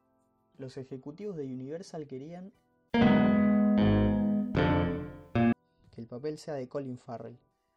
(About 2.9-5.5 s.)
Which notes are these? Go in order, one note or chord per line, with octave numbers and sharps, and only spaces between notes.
A#3
F#1 F#2 D3 G#3 B3
G#1 G#2
F1 F2 D3
A#2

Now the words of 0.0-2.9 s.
los ejecutivos de Universal querían